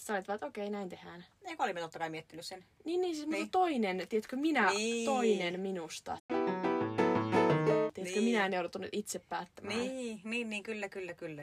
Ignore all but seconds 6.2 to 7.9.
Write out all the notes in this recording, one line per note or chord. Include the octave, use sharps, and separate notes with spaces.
B3 E4 G4
F#3
B3 E4 G4
A2
F#3 B3 E4 A4
A2
F#3 B3 E4 A4
D#3
A3 D#4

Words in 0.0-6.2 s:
Sä olit vaan, että okei, näin tehdään. Eikö olimme totta kai miettinyt sen? Niin, niin siis Niin. niin. toinen, tiedätkö, minä Niin. toinen minusta.